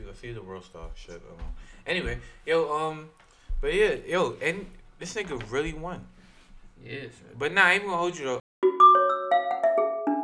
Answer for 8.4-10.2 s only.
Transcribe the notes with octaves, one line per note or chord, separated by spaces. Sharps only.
F#4
D6
C#5
E6
F5
F#5
E5
G#4
D4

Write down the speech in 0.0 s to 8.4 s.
Let's see the world star shit. Um, anyway, yo, um, but yeah, yo, and this nigga really won. Yes. But nah, I ain't gonna hold you though.